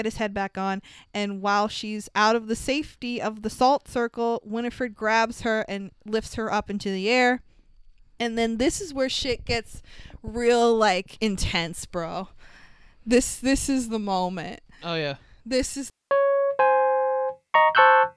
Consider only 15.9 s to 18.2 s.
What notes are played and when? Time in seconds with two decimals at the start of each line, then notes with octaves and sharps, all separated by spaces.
16.11 C#5
16.59 C5 G#5
17.54 D#5 A#5 C#6
17.75 C5 A5 C#6 E6 F#6 G6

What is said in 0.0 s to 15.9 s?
his head back on. And while she's out of the safety of the salt circle, Winifred grabs her and lifts her up into the air. And then this is where shit gets real like intense, bro. This this is the moment. Oh yeah, This is